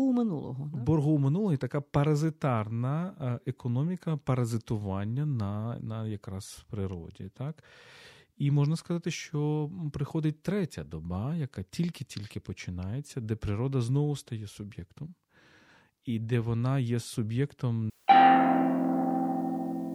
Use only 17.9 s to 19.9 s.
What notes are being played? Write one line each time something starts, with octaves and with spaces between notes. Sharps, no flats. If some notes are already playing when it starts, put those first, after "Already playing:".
A2 F3 C4 G5